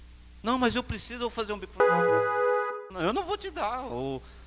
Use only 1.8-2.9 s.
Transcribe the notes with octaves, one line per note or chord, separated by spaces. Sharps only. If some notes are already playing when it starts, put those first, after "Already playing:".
Already playing: G#4 B4
F3
A2